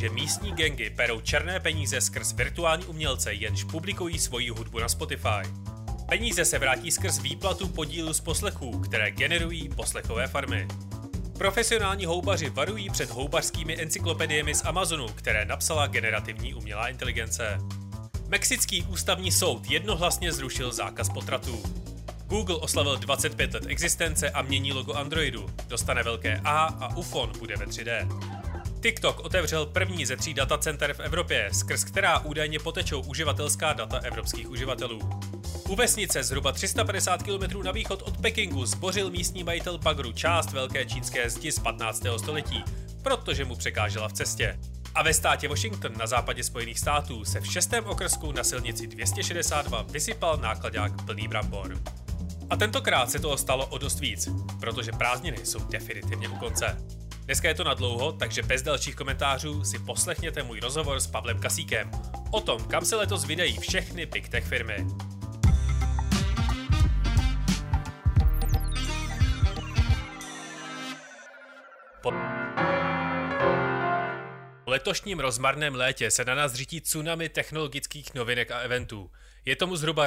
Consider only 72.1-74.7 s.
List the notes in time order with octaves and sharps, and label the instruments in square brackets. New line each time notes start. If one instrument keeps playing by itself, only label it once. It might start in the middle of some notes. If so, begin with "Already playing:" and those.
Already playing: [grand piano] C2 A#2 F3
F1 F2 E3 C#5
C#5
C2 C3 F3 C5
F4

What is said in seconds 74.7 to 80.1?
letošním rozmarném létě se na nás řítí tsunami technologických novinek a eventů. Je tomu zhruba